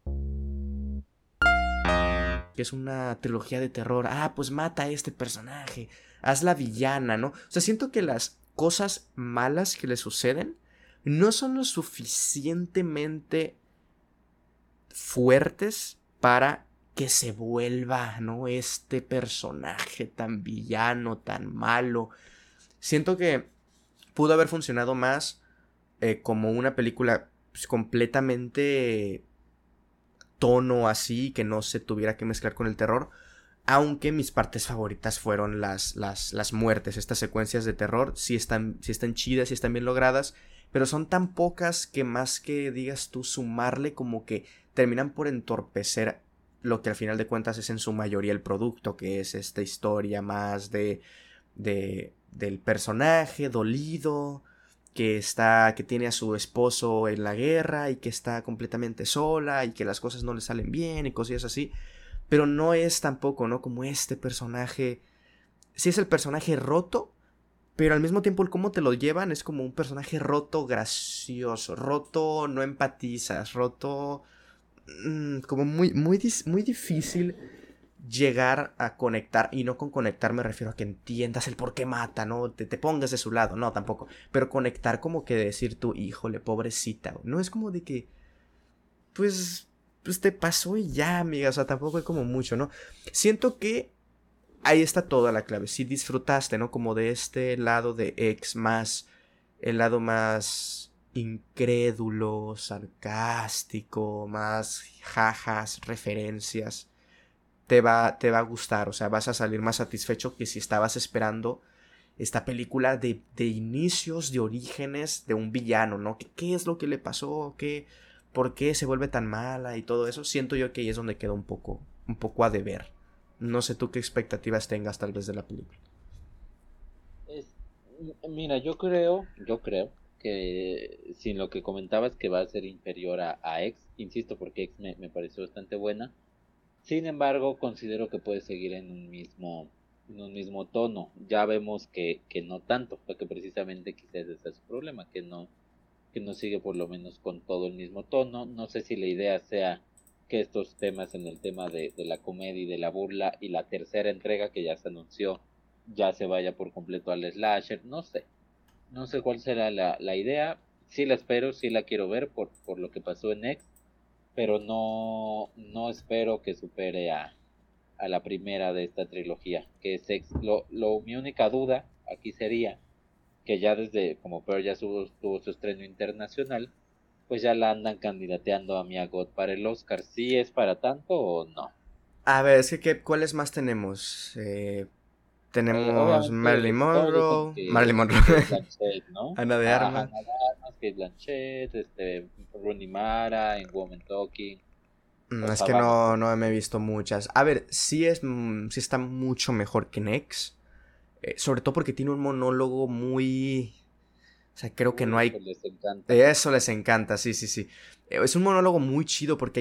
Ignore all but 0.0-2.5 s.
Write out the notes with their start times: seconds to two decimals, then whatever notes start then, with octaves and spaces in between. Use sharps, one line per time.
0.07 C#2
1.42 B1 F5 F6
1.85 F2 D#5